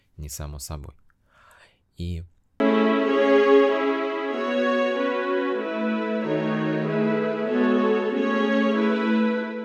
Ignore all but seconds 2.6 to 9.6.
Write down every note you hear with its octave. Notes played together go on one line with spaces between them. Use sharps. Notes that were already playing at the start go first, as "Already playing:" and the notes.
Already playing: A3 C#4 E4 G#4
C#4 G#4 C#5
C#4 E4 G#4
B3 F#4 C#5
C#4 F#4 B4
A3 E4 B4
D#3 A3 D#4 F#4 C#5
A3 E4 G#4 B4
G#3 B3 F#4 A4 C#5
A3 C#4 G#4 C#5
A3 E4 B4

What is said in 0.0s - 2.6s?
не само собой. И